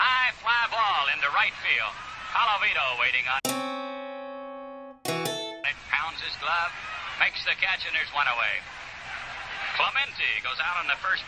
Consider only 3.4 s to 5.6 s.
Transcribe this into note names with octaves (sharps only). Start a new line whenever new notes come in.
C4 C#4
E3 F#4
A4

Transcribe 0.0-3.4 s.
high fly ball into right field. Colavito waiting on